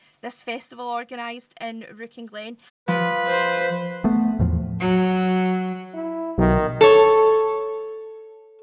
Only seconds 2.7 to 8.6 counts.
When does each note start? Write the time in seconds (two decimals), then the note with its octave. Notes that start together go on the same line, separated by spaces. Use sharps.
2.88 F3 B4
3.28 C5
4.04 A3 B3
4.39 E2 A2 F3
4.80 F#3
5.94 E4
6.38 B1 D#3
6.81 A4 C#5